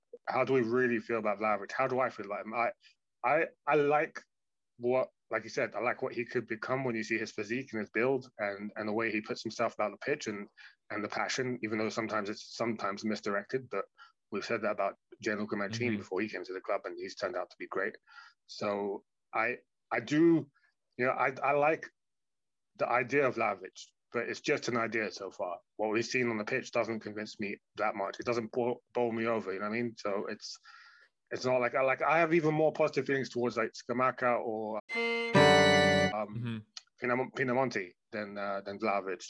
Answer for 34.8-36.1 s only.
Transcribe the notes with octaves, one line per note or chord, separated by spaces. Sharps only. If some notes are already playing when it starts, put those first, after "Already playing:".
A#3 C7
F#2 D3 G3 D5 F#5 B6